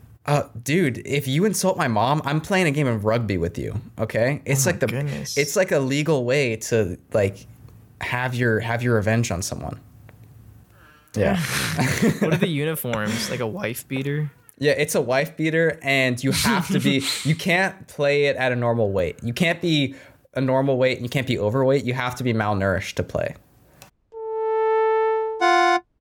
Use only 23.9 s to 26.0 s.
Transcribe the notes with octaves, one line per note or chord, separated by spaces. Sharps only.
A4
F4 F#5